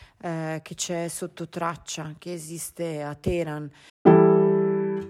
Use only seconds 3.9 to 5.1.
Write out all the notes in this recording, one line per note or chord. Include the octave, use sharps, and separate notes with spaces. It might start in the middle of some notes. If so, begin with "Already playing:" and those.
E3 G3 E4 A4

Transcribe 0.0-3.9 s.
eh, che c'è sotto traccia, che esiste a Teheran